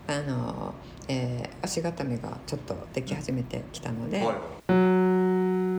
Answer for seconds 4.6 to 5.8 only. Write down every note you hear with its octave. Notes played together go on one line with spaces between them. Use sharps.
F#3